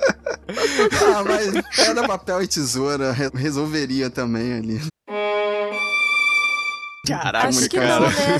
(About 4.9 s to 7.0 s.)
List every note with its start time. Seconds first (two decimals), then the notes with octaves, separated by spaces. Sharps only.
5.10 G#3
5.74 D6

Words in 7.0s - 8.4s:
Caraca, Acho que não, né?